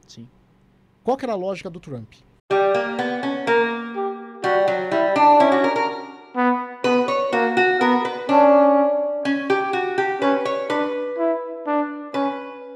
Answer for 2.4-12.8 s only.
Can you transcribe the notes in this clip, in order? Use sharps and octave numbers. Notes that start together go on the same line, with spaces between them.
G3 G4
A#3
B3
C#4
A#3 A#4
G4
G3 F#4
F#3
G3 E4
D4
C#4 E4
F#4
A#4
A#4
B3
B3 B4
C#5
A#3 F#4
F#4
B3 A#4
B4
C#4 D4
C#4
G4
F#4
G4
C#4 B4
C#5
D4 B4
E4
D4
C#4 B4